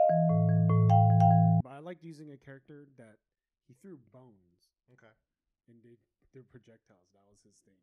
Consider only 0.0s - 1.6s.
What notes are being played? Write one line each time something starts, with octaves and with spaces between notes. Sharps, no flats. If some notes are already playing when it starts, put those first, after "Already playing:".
Already playing: D#5 F5
E3
A2
E3
A2
A2 F5 G5
E3
F5 G5
E3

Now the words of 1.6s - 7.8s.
But I liked using a character that he threw bones Okay. and they threw projectiles. That was his thing.